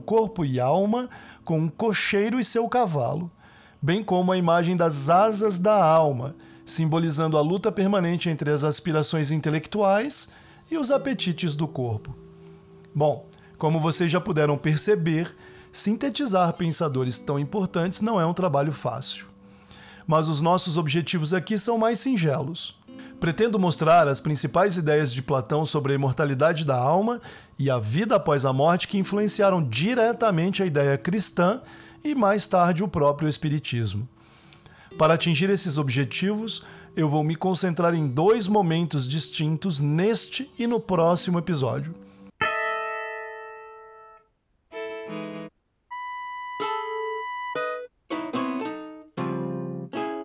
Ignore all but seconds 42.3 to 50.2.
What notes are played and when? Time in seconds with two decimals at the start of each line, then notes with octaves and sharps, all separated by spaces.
42.41 A4 D#5 E5
44.72 E4 A4
45.07 E3 G#3 D#4
45.92 B5
46.60 G#4 A4 A5
47.55 B4 D#5
48.10 D#4 E4 B4 C#5
48.33 B3 C4 E4 C#5
48.61 D#4 A4
49.17 C#3 F3 G3 C4 F4
49.93 C#4 E4 G#4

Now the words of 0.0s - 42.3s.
corpo e alma com um cocheiro e seu cavalo bem como a imagem das asas da alma, simbolizando a luta permanente entre as aspirações intelectuais e os apetites do corpo. Bom, como vocês já puderam perceber, sintetizar pensadores tão importantes não é um trabalho fácil. Mas os nossos objetivos aqui são mais singelos. Pretendo mostrar as principais ideias de Platão sobre a imortalidade da alma e a vida após a morte que influenciaram diretamente a ideia cristã e mais tarde o próprio Espiritismo. Para atingir esses objetivos, eu vou me concentrar em dois momentos distintos neste e no próximo episódio.